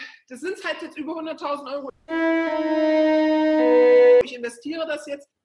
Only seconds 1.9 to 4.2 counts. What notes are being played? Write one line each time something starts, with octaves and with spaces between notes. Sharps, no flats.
E4
D#4
B3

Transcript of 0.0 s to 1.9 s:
das sind halt jetzt über 100.000 Euro.